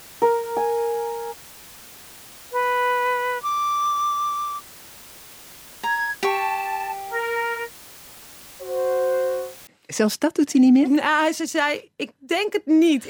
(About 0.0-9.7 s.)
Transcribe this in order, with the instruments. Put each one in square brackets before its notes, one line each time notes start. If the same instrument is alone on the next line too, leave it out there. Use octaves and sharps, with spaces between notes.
[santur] A#4
G#5
[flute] B4
D6
[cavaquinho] A#5 [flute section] G#6
[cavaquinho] G4 C#6 [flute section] A5
[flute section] A#4
[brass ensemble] F#4 C5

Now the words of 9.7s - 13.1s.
Zelfs dat doet hij niet meer. Nou, ze zei, ik denk het niet.